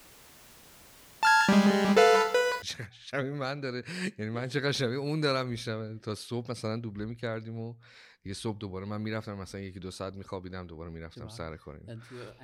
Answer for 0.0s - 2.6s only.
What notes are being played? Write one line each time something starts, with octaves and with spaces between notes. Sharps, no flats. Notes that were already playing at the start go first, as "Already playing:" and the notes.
A5 F6 G#6
G3 G#3
A4 B4 F5
B4